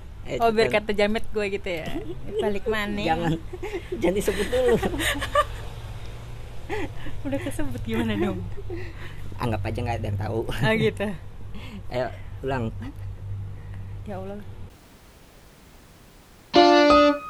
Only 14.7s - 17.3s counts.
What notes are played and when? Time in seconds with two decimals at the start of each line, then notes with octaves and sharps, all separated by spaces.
16.56 D4 F4
16.90 D#6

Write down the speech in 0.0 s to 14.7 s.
Eh, Oh biar kata jamet gue gitu ya. Balik mana? jangan jangan disebut dulu. Udah kesebut gimana dong? Anggap aja nggak ada yang tahu. Ah gitu. Ayo ulang. Ya Allah,